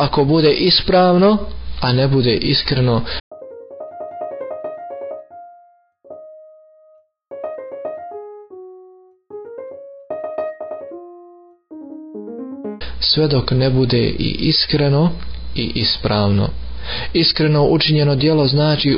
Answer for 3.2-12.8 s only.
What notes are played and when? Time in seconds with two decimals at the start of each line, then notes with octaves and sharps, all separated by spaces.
3.31 D#5
3.41 C5
3.50 A#4
3.60 C5
3.71 C#5
3.80 D#5
3.91 F5
4.00 D#5
4.11 F5
4.21 D#5
4.31 C#5
4.40 C5
4.51 D#5
4.64 D#5
4.77 F5
4.90 C#5
5.01 C#5
5.11 D#5
5.30 F5
6.04 C#5
6.10 D#5
7.31 C#5
7.44 D#5
7.58 C5
7.72 C#5
7.85 D#5
7.97 F5
8.11 G#4
8.50 F#4
9.30 G#4
9.45 A#4
9.58 C5
9.71 C#5
10.10 D#5
10.24 D#5
10.38 D#5
10.60 D#5
10.71 D#5
10.81 C#5
10.91 F4
11.71 D#4
11.81 C#4
11.90 D#4
12.14 G#3
12.27 A#3
12.38 C4
12.51 C#4
12.64 G#3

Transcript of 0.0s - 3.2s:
ako bude ispravno a ne bude iskreno